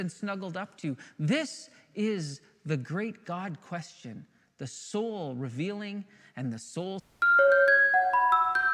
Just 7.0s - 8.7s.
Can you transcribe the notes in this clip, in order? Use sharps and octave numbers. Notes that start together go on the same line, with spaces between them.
F6
C#5
G6
G#6
F#5
B5
E6
G6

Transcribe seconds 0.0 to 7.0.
and snuggled up to? This is the great God question the soul revealing and the soul